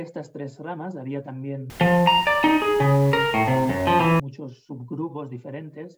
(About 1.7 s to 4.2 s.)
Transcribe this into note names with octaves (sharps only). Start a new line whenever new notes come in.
F3
A#5
D5
D#4
G#4
C#3
A#4
A2
C3
F#2
F3
E3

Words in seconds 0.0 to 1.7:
estas tres ramas, había también